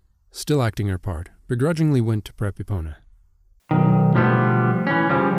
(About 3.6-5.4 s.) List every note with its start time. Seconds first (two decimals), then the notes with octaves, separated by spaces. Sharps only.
3.71 B1 D#3
4.14 B2 D3 F3 G3 A3 B3
4.87 E3 C#4
5.09 C#3 F3 G3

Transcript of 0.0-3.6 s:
still acting her part, begrudgingly went to prep Epona.